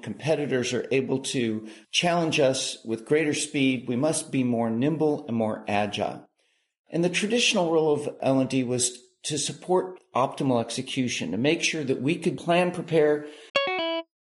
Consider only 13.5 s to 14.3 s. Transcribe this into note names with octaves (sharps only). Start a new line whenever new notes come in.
C#5
F#4
E4